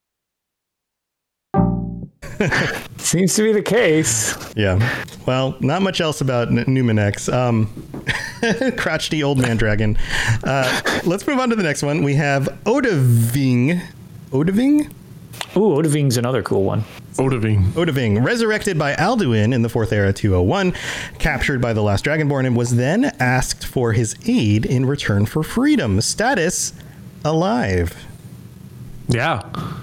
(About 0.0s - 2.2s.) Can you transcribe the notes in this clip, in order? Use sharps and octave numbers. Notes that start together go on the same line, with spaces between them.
A#1 G3 G4